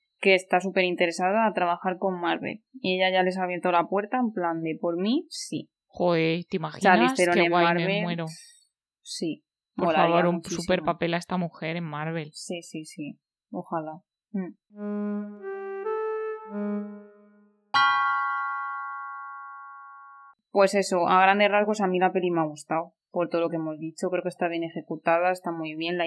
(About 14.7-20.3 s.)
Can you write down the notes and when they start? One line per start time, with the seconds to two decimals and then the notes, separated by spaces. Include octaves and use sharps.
14.72 G#3
15.39 G4
15.85 A4
16.47 G#3
17.74 G#5 B5 C#6 F6 G6 B6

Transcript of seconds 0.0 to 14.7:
que está súper interesada a trabajar con Marvel. Y ella ya les ha abierto la puerta en plan de por mí, sí. Joder, ¿te imaginas? Qué guay, Marvel. me muero. Sí. Por molaría favor, un muchísimo. super papel a esta mujer en Marvel. Sí, sí, sí. Ojalá. Mm.